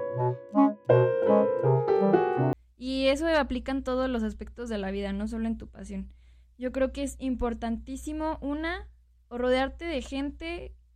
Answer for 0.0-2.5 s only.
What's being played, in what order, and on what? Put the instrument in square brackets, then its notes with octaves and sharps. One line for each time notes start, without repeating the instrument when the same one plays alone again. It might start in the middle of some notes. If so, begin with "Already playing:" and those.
Already playing: [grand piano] B4 C#5
[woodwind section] B2
G#3 C#4
[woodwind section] B2 [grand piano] A#4 C5
[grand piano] A#4
[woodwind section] G#3 C#4 [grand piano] A4 B4
[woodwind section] C3 [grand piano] G#4 A#4
[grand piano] G4 A4
[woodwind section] E3 G3
[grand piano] F#4 G#4
[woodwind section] C3 [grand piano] C4 D4